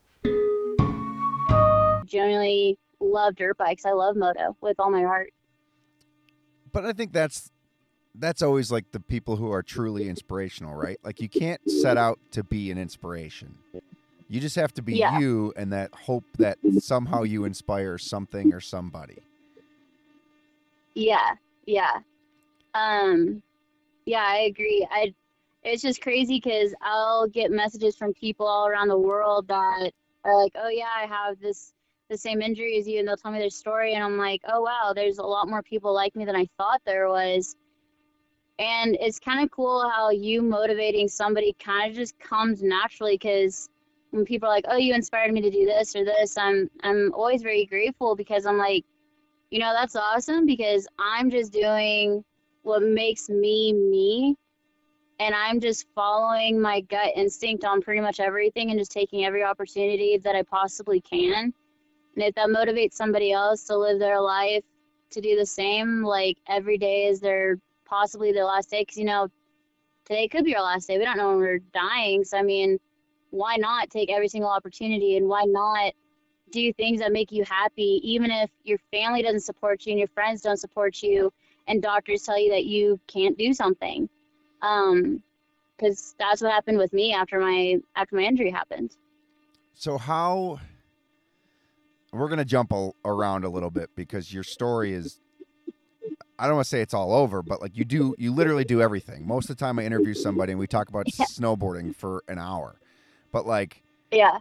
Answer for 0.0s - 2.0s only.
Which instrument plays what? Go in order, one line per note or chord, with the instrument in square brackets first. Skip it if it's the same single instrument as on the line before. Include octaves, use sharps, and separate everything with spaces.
[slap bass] B3 [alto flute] G#4
[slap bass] C#3 A3 [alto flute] C#6
[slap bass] A1 G#2 F#3 [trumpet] D#5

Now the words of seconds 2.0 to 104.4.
genuinely love dirt bikes. I love moto with all my heart. But I think that's that's always like the people who are truly inspirational, right? Like you can't set out to be an inspiration. You just have to be Yeah. you and that hope that somehow you inspire something or somebody. Yeah, yeah. Um, yeah, I agree. I, it's just crazy because I'll get messages from people all around the world that are like, "Oh yeah, I have this the same injury as you," and they'll tell me their story, and I'm like, "Oh wow, there's a lot more people like me than I thought there was." And it's kind of cool how you motivating somebody kind of just comes naturally because when people are like, "Oh, you inspired me to do this or this," I'm I'm always very grateful because I'm like, you know, that's awesome because I'm just doing what makes me me. and I'm just following my gut instinct on pretty much everything and just taking every opportunity that I possibly can. And if that motivates somebody else to live their life to do the same, like every day is their possibly their last day, because you know, today could be our last day. We don't know when we're dying. So, I mean, why not take every single opportunity and why not do things that make you happy, even if your family doesn't support you and your friends don't support you and doctors tell you that you can't do something? um because that's what happened with me after my after my injury happened so how we're going to jump a, around a little bit because your story is I don't want to say it's all over, but like you do, you literally do everything. Most of the time, I interview somebody and we talk about yeah. snowboarding for an hour, but like, yeah,